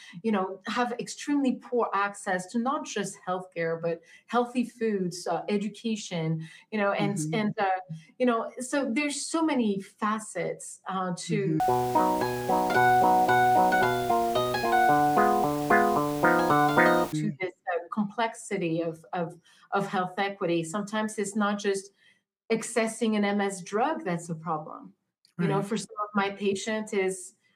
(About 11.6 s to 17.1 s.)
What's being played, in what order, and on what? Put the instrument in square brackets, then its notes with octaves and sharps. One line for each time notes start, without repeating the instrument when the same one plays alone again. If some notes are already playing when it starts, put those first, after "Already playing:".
Already playing: [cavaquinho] F#5
[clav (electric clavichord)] B2
F#3 B3 D#4
[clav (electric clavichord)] B2 [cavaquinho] G#5
[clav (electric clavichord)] F#3 B3 D#4
[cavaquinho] F5
[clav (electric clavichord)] B2 [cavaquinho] F#5
[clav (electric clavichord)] F#3 B3 D#4
[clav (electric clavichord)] B2 [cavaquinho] F#5
[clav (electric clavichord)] F#3 B3 D#4
[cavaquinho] F#5
[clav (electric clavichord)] B2 [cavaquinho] F5
[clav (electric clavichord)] A#3 F4
[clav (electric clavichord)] B2 [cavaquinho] D#5
[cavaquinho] G#5
[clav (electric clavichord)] A#3 F4
[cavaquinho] F#5
[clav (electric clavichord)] D3
G#3 B3 F4
D3
G#3 B3 F4
D3
F3 B3 D#4
[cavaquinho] G#5
[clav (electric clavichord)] D3 [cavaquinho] F#5
[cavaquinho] F5
[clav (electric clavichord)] F3 B3 D#4
[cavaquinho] D#5